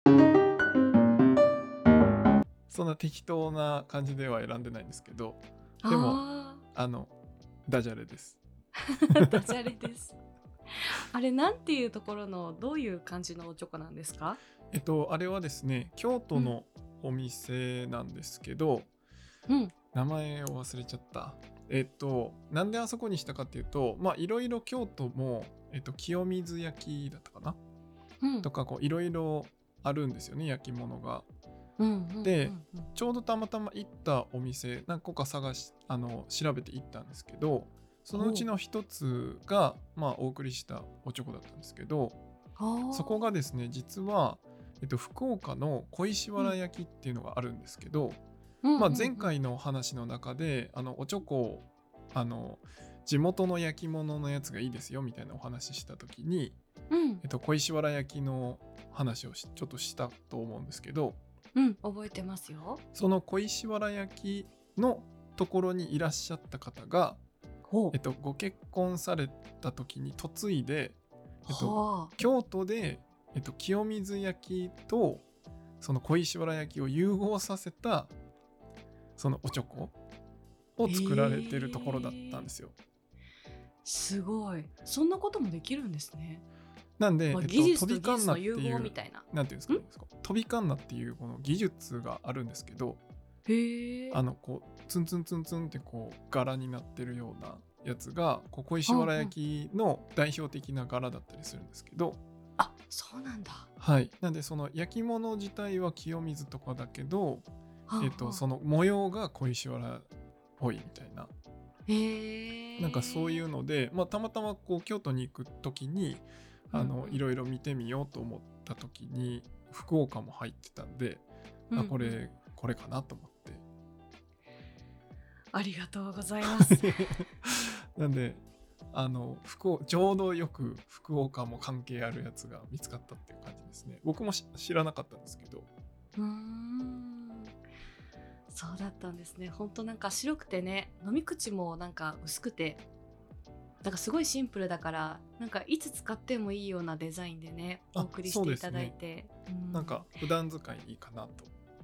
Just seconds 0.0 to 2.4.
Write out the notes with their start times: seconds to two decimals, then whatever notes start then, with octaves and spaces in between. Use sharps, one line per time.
0.06 C#3
0.18 D#4
0.34 G4
0.59 F#6
0.75 C4
0.94 A#2
1.19 C3
1.37 D5
1.85 D#2
2.01 G#1
2.25 C#2